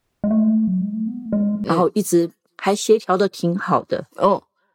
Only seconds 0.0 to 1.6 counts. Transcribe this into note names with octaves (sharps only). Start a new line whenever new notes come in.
G#3
A3
F#3
G#3
A3
B3
A3
G#3